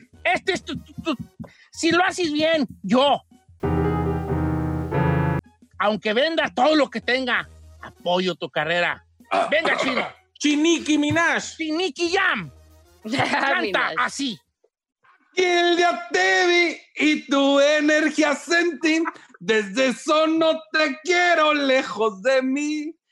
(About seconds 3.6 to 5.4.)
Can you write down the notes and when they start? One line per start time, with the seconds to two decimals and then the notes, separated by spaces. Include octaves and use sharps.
3.63 E2 C3 D#3 G4
3.77 G4
3.84 G#4
4.06 G4
4.28 E2 C3 D#3
4.91 F2 C#3 E3 A4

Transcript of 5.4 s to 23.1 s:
aunque venda todo lo que tenga, apoyo tu carrera. Venga, Chino. Chiniki Minaj. Chiniki Jam. Canta así. Y el día te vi y tu energía sentí. Desde eso no te quiero lejos de mí.